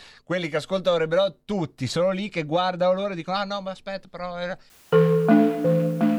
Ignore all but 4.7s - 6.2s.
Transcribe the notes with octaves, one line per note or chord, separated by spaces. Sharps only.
E3 A4
A3 D4
E3
A3 D4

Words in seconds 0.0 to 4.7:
Quelli che ascoltano Rebelot, tutti. Sono lì che guardano l'ora e dicono: Ah no, ma aspetta, però.